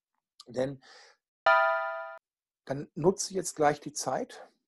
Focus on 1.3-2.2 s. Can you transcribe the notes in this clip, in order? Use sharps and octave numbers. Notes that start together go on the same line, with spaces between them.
E5 G5 B5 D#6 F6 A6